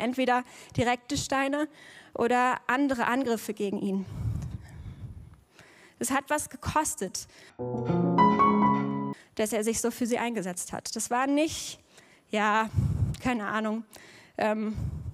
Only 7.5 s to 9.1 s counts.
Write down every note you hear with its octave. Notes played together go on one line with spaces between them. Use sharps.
B2
A#3
F3
C#4
G#3 B5
G#3
C#6
G#3
C#3 B5